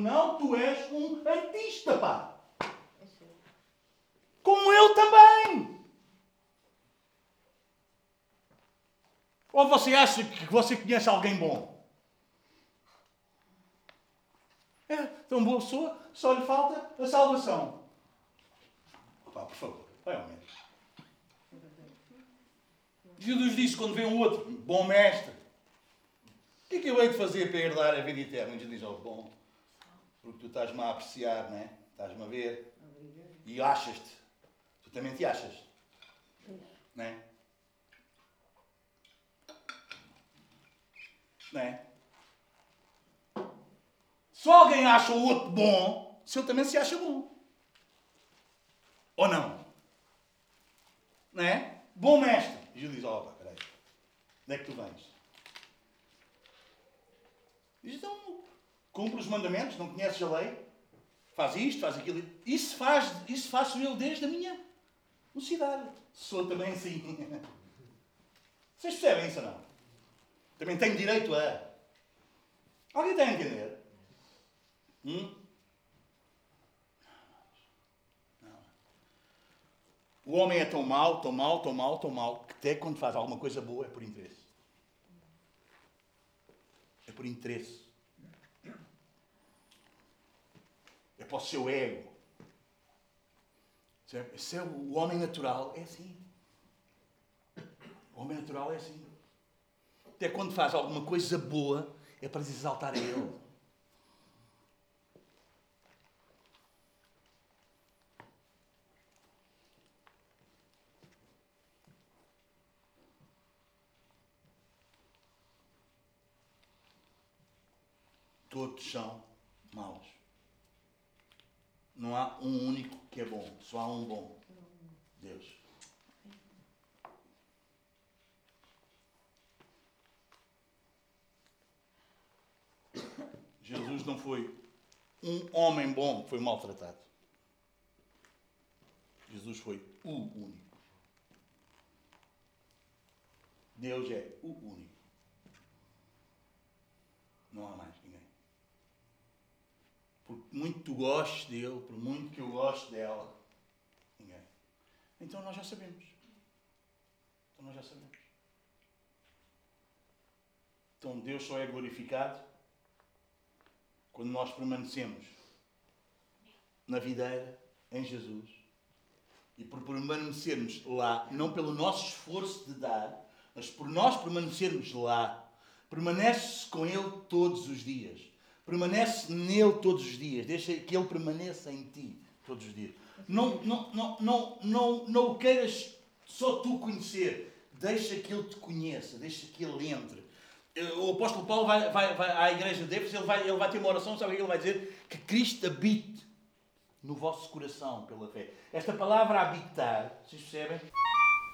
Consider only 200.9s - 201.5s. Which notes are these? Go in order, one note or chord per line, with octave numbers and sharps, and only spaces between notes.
C#6
A#5
D6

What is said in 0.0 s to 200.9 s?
Não, tu és um artista, pá. É. Como eu também. Ou você acha que você conhece alguém bom? É, tão boa pessoa, só lhe falta a salvação. Pá, por favor, vai ao menos. Jesus disse quando vem um outro, bom mestre, o que é que eu hei de fazer para herdar a vida eterna? E Jesus diz, oh, bom, porque tu estás-me a apreciar, não é? Estás-me a ver e achas-te. Tu também te achas, não é? Não é? Se alguém acha o outro bom, se ele também se acha bom. Ou não? Não é? Bom mestre. E Jesus diz, pá, peraí. Onde é que tu vens? Diz, então, cumpre os mandamentos, não conheces a lei? Faz isto, faz aquilo. Isso, faz, isso faço eu desde a minha mocidade. Sou também assim. Vocês percebem isso ou não? Também tenho direito a. Alguém está a entender? Hum? Não. O homem é tão mau, tão mau, tão mau, tão mau, que até quando faz alguma coisa boa é por interesse. É por interesse. É para o seu ego. Esse é o homem natural, é assim. O homem natural é assim. Até quando faz alguma coisa boa, é para se exaltar a Ele. Todos são maus. Não há um único que é bom, só há um bom. Deus. Jesus não foi um homem bom que foi maltratado. Jesus foi o único. Deus é o único. Não há mais. Por muito tu gostes dele, por muito que eu goste dela, ninguém. Então nós já sabemos. Então nós já sabemos. Então Deus só é glorificado quando nós permanecemos na videira, em Jesus, e por permanecermos lá, não pelo nosso esforço de dar, mas por nós permanecermos lá, permanece com Ele todos os dias. Permanece nele todos os dias. Deixa que Ele permaneça em ti todos os dias. Não, não, não, não, não, não o queiras só tu conhecer. Deixa que Ele te conheça. Deixa que Ele entre o apóstolo Paulo vai, vai, vai à igreja de Éfeso, ele vai, ele vai ter uma oração, sabe o que ele vai dizer? Que Cristo habite no vosso coração pela fé. Esta palavra habitar, vocês percebem?